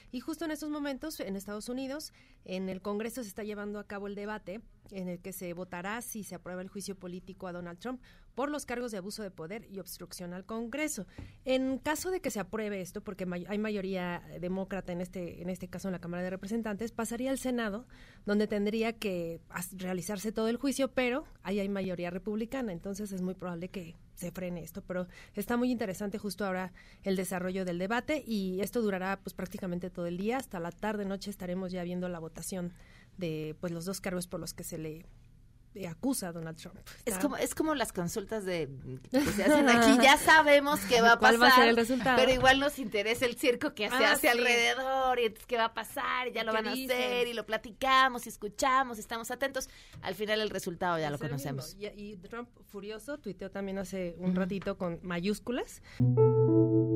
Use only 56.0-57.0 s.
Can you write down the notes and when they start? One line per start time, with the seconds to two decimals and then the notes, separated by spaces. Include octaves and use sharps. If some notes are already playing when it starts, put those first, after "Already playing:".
Already playing: B2 B3
56.17 A4
56.48 E4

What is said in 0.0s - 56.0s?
Y justo en estos momentos, en Estados Unidos, en el Congreso se está llevando a cabo el debate en el que se votará si se aprueba el juicio político a Donald Trump por los cargos de abuso de poder y obstrucción al Congreso. En caso de que se apruebe esto, porque hay mayoría demócrata en este, en este caso en la Cámara de Representantes, pasaría al Senado, donde tendría que realizarse todo el juicio, pero ahí hay mayoría republicana, entonces es muy probable que se frene esto, pero está muy interesante justo ahora el desarrollo del debate y esto durará pues prácticamente todo el día, hasta la tarde noche estaremos ya viendo la votación de pues los dos cargos por los que se le acusa a Donald Trump. Es como es como las consultas de que se hacen aquí, ya sabemos qué va a pasar, va a ser el resultado? pero igual nos interesa el circo que se ah, hace alrededor y entonces qué va a pasar, y ya lo van a hacer y lo platicamos y escuchamos, estamos atentos. Al final el resultado ya lo conocemos. Y, Trump furioso tuiteó también hace un ratito con mayúsculas